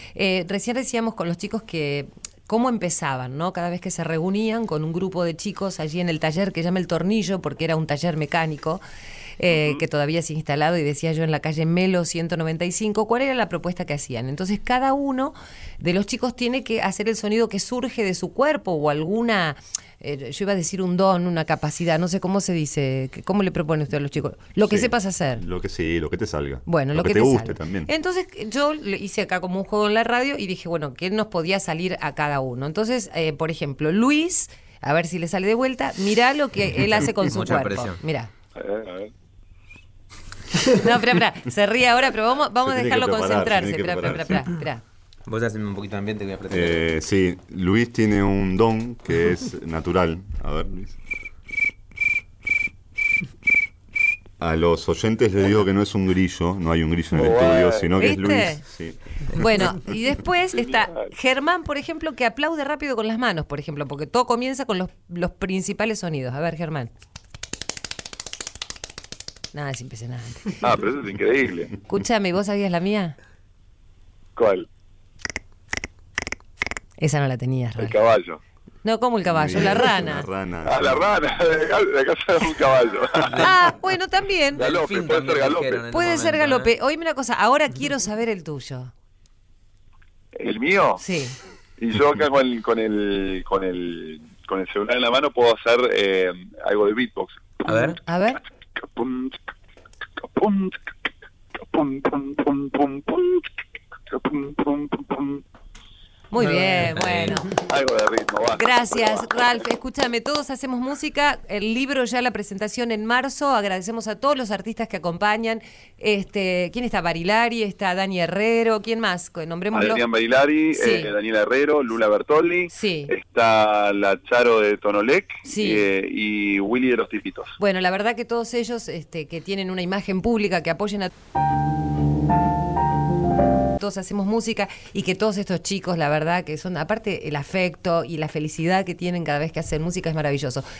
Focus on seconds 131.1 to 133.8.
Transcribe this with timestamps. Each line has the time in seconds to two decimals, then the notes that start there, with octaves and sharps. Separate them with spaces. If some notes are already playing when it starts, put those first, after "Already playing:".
131.35 D2 G5 A#5
131.50 D2
131.66 D#3
131.82 D2
131.98 D2
132.14 D#3
132.29 A#1 F5 A5
132.45 A#1
132.60 F3
132.76 D2 G5 A#5
132.92 D2
133.08 F3
133.23 C2 F5
133.30 G5
133.38 C2 D5 F5
133.55 F3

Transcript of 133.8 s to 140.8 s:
todos, hacemos música y que todos estos chicos, la verdad que son, aparte el afecto y la felicidad que tienen cada vez que hacen música es maravilloso.